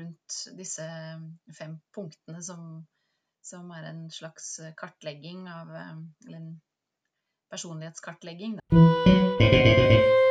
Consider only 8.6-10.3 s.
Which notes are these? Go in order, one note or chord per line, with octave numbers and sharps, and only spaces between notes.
E3 B4
F#3
A2 C5
B2
A2
B2
A2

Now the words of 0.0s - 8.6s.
rundt disse fem punktene som, som er en slags kartlegging av eh, Eller en personlighetskartlegging,